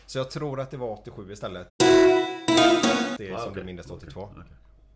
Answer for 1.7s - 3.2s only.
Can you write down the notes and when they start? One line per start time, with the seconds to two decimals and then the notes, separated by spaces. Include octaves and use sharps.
1.80 E4 F#4
2.48 E4
2.57 D#4 F4
2.83 B3 C#4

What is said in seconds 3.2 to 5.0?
Det är Ja, som okej. du minns 82.